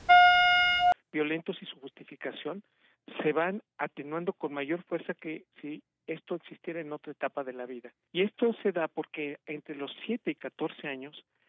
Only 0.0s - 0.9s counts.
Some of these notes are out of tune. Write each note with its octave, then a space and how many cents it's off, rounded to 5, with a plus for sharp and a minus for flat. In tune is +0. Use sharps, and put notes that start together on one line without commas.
F5 +40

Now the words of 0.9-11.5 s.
violentos y su justificación, se van atenuando con mayor fuerza que si esto existiera en otra etapa de la vida. Y esto se da porque entre los 7 y 14 años